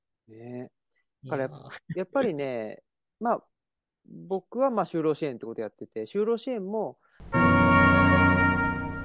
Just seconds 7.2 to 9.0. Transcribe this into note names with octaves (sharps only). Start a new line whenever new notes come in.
F#2 B2 D#3 E3 A#4 C#5